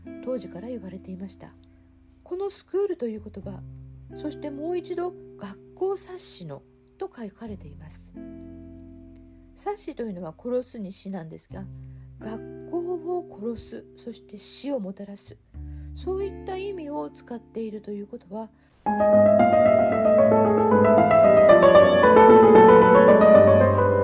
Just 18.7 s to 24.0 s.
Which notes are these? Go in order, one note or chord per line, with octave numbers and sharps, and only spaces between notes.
G#3 G#5
D#5
G#2 D#5
E5
A#2 F5
D#5
G3 E5
F5
A3 E5
D#5
A2 C#5
A4
A3 G#4
A4
G#2 B4
E5
E3 F5
E5
G3 D#5
D#5
F3 D5
C#5
F#2 D5
A3 B4
A4
A#2 A4
G#4
F#3 A4
B4
A3 B4
C#5
G#3 D5
D#5
G2 D5
C#5
G3 C5
B4